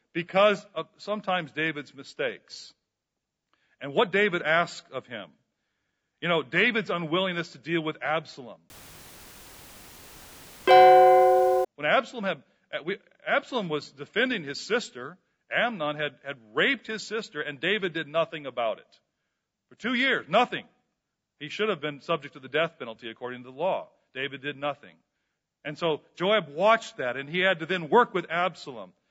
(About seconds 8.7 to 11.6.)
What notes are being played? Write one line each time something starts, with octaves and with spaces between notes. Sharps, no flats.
F#4 C5 F#5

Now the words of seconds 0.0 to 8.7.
because of sometimes David's mistakes. And what David asked of him. You know, David's unwillingness to deal with Absalom.